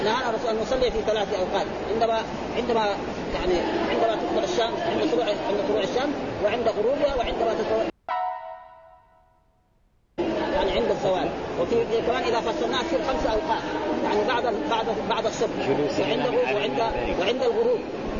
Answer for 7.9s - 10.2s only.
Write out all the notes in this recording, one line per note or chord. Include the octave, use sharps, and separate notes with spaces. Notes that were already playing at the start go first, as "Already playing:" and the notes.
E5 F#5 A#5 B5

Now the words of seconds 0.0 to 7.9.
نهى رسول أن نصلي في ثلاث أوقات. عندما عندما يعني عندما تطلع الشمس عند طلوع عند طلوع الشمس وعند غروبها وعندما